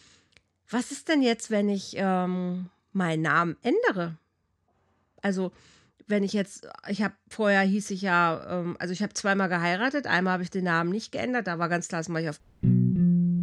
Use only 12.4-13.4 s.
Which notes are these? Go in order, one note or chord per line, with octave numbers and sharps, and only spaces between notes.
B2 F#3
F3